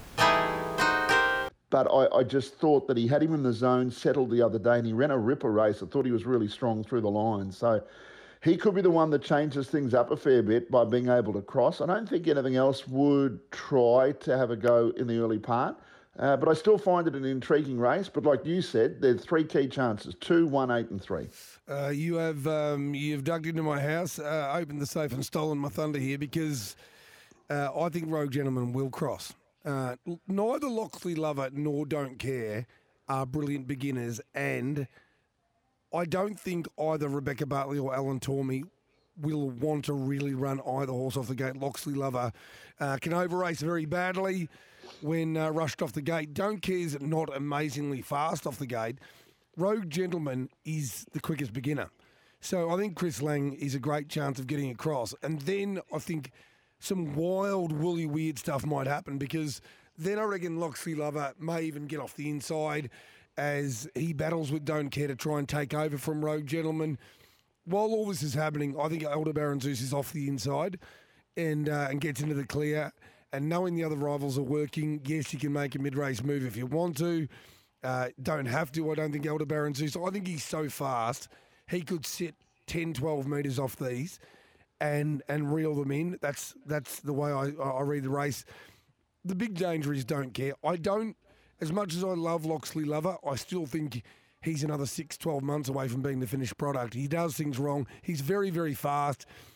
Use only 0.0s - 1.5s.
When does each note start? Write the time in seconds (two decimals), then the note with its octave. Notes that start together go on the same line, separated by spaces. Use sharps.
0.18 E3 G3 A3 D#4 E4 G#4
0.78 D#4 F#4 C5
1.09 G4 A#4 C5